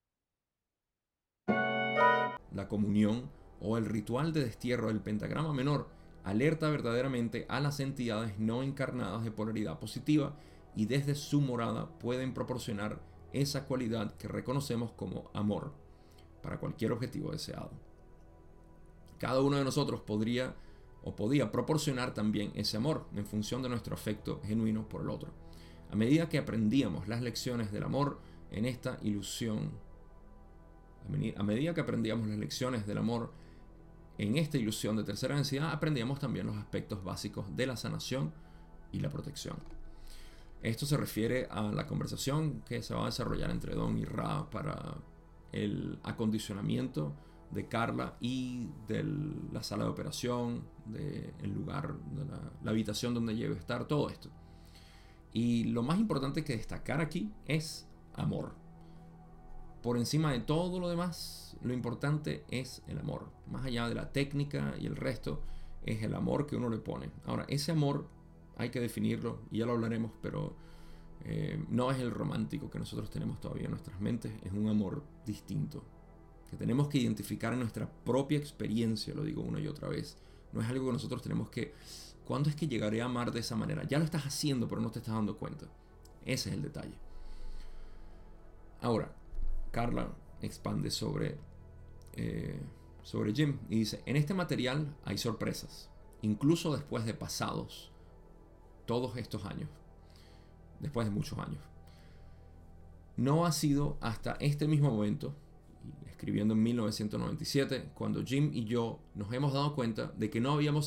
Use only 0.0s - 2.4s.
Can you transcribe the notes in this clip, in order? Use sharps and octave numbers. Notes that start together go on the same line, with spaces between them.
C3 A3 C#5 F#5
A#4 D5 D#5 B5